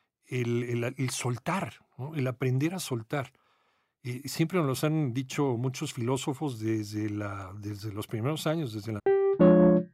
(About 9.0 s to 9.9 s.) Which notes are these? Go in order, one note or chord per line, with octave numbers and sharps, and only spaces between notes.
G4
F3 G#3 D4 F4 C#5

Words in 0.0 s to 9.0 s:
el, el, soltar, el aprender a soltar. Eh, siempre nos han dicho muchos filósofos desde, la, desde los primeros años, desde la